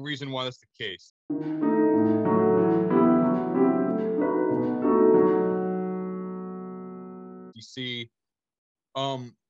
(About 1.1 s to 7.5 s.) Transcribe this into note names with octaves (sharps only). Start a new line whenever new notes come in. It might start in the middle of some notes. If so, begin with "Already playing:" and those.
D#3
A3 D#4
A2
F#3 A3
E3
B3 E4 G4
F#3
C4 E4 G4
A3
D#4 F#4 B4
B2
A3 D#4 F#4 A4
F#3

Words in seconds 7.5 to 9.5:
You see, um,